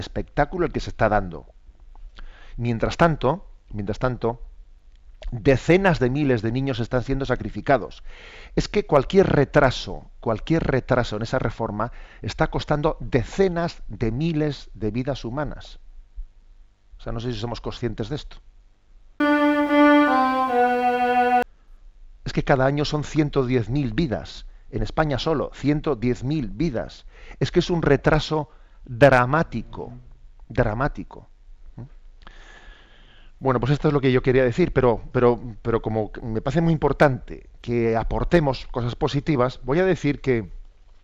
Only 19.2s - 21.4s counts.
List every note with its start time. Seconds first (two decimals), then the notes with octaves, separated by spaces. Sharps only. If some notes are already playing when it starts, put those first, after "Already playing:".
Already playing: D4
19.67 D4
20.10 C4
20.52 B3